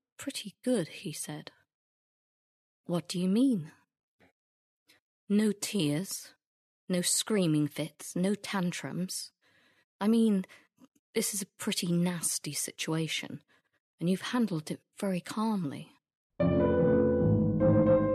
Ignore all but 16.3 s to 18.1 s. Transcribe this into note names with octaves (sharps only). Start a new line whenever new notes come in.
F2 C#3 F3 A3 D5
B4
F2 C#3 F3 A3 B4
A1 G#2 D#3
A1 G#2 D#3 C5
C5
C5